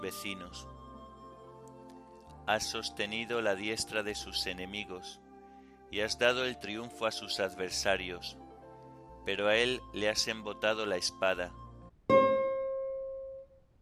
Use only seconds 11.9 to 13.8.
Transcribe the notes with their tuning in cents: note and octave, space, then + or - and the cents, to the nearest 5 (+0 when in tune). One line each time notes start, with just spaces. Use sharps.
C5 +40